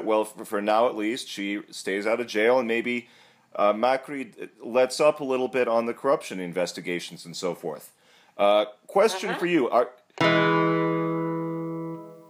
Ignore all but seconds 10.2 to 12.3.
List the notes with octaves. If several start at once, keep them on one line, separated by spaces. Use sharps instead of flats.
E3 G#3